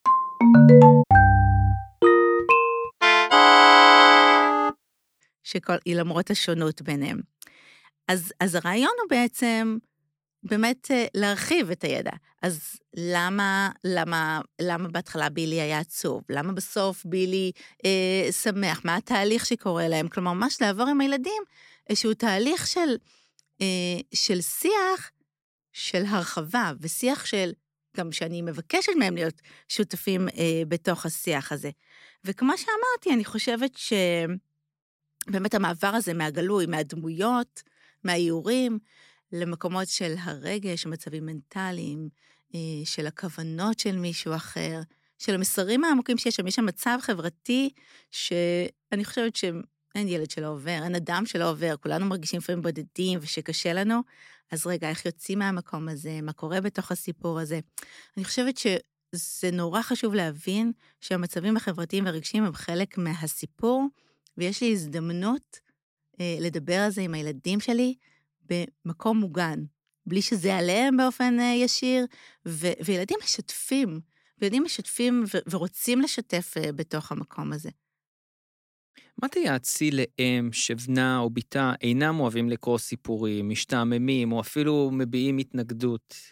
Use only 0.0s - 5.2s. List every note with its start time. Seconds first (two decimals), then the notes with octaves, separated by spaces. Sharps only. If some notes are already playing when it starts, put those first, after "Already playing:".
0.06 C6
0.41 A#3
0.54 D3
0.69 B4
0.82 A5
1.11 C2 G2 G5 G6
2.02 F4 A#4 D#6 A#6
2.49 A#4 C6 D#7 E7
3.02 A3 F4
3.32 D4 E4 G#4 C5 F#5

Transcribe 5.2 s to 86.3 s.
שכל, למרות השונות ביניהם. אז, אז הרעיון הוא בעצם באמת אה, להרחיב את הידע. אז למה, למה, למה בהתחלה בילי היה עצוב? למה בסוף בילי אה, שמח? מה התהליך שקורה להם? כלומר, ממש לעבור עם הילדים איזשהו תהליך של, של שיח של הרחבה ושיח של גם שאני מבקשת מהם להיות שותפים אה, בתוך השיח הזה. וכמו שאמרתי, אני חושבת שבאמת המעבר הזה מהגלוי, מהדמויות, מהאיורים, למקומות של הרגש, מצבים מנטליים, אה, של הכוונות של מישהו אחר, של המסרים העמוקים שיש שם, יש שם מצב חברתי שאני חושבת שאין ילד שלא עובר, אין אדם שלא עובר, כולנו מרגישים לפעמים בודדים ושקשה לנו, אז רגע, איך יוצאים מהמקום הזה, מה קורה בתוך הסיפור הזה. אני חושבת שזה נורא חשוב להבין שהמצבים החברתיים והרגשיים הם חלק מהסיפור, ויש לי הזדמנות אה, לדבר על זה עם הילדים שלי במקום מוגן, בלי שזה עליהם באופן אה, ישיר, ו- וילדים משתפים, וילדים משתפים ו- ורוצים לשתף אה, בתוך המקום הזה. מה תייעצי לאם שבנה או בתה אינם אוהבים לקרוא סיפורים, משתעממים, או אפילו מביעים התנגדות